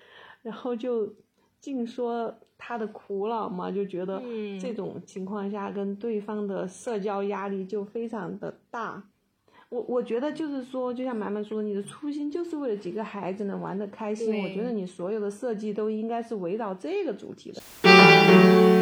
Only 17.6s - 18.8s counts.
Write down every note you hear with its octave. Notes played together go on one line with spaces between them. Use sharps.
F#3 A3 G4
E3 G3
F#3 A3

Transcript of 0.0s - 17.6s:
然后就净说他的苦恼嘛，就觉得嗯这种情况下跟对方的社交压力就非常的大。我我觉得就是说，就像满满说的，你的初心就是为了几个孩子能玩得开心。我觉得你所有的设计都应该是围绕这个主题的。